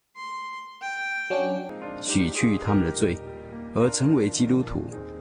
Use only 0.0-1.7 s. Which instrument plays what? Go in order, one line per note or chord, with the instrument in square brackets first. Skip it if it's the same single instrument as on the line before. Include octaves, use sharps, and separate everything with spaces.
[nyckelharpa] C6
G5
[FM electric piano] F#3 C#4 D4